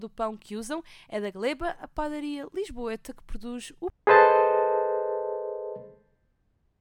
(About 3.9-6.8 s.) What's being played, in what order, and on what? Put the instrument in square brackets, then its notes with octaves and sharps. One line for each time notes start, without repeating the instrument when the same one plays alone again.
[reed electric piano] G#4 A4 B4 C5 D#5 A5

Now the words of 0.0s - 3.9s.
o pão que usam é da Gleba, a padaria lisboeta que produz o